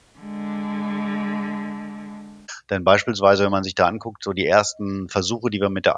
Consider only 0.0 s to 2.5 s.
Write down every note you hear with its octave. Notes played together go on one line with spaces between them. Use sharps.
D3 G#3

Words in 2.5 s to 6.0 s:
denn beispielsweise, wenn man sich da anguckt, so die ersten Versuche, die wir mit der